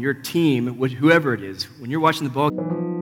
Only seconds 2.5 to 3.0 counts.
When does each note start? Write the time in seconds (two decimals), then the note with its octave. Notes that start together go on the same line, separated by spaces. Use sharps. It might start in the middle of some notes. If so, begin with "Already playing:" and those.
Already playing: F#3 B3 D#4
2.58 E3
2.70 F3